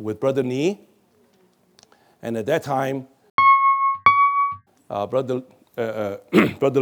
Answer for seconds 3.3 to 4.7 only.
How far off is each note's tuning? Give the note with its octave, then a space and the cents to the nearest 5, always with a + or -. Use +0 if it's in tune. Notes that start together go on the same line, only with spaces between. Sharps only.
C#6 -25
C#6 +30